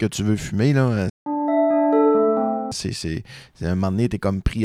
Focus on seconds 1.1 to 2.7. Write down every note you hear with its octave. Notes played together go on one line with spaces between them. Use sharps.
D4
E5
D4
A4
A3
C4